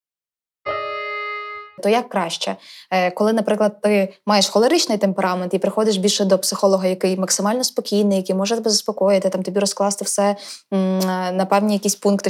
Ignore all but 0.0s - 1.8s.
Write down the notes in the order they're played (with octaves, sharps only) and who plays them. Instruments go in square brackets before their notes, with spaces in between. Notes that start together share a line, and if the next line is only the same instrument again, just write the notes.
[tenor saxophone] G#4 [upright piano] D5 D#5 E6